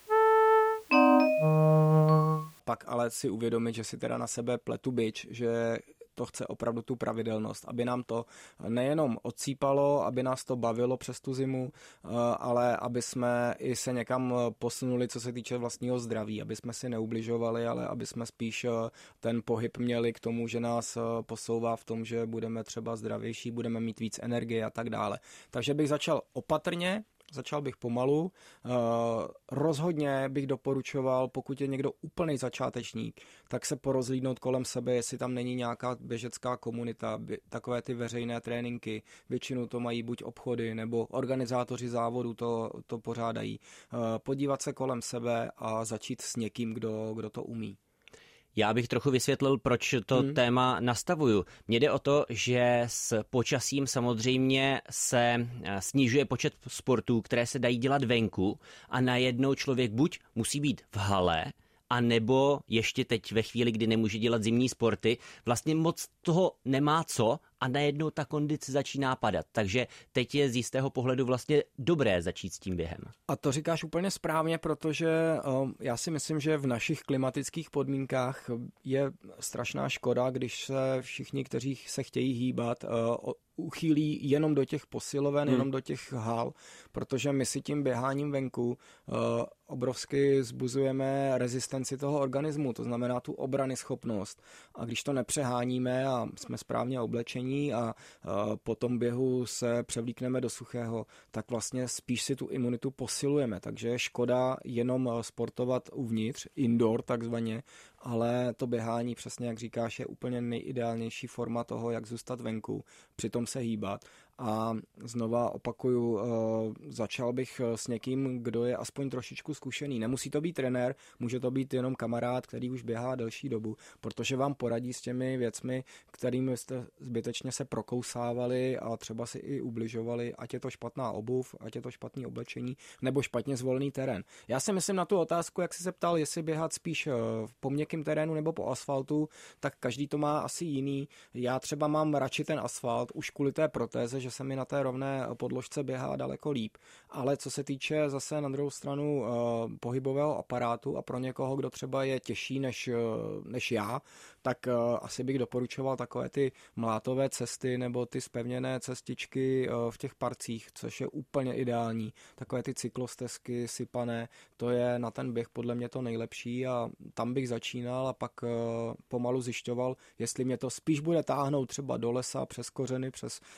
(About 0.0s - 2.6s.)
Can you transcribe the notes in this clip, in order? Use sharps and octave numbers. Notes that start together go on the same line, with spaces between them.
A4
C4 D#4 D5 F#5
D#5
D#3
C#6